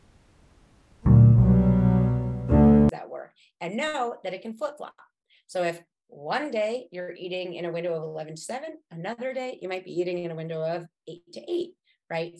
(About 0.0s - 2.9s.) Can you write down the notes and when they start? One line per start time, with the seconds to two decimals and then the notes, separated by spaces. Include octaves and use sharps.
1.06 D2 A#2 F#3
1.38 C2 B2 F#3 G3
2.49 D2 D3